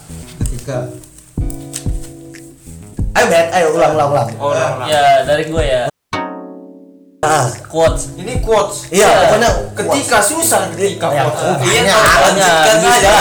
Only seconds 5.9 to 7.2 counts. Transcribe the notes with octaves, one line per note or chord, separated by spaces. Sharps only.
F#3 A3 C4 C#4 D#4 F#4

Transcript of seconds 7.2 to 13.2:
Nah. Quotes. Ini quotes. iya pokoknya Ketika susah ketika Ya, quotes. oh, Iya, lanjutkan aja.